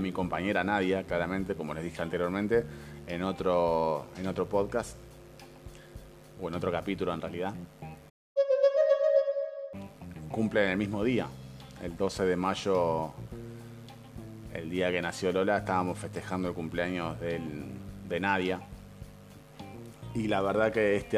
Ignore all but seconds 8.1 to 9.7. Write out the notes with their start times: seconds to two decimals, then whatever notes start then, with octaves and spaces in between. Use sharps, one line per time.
8.36 C#5
8.49 C5
8.62 C#5
8.76 D#5
8.88 C#5
9.02 D#5
9.15 C#5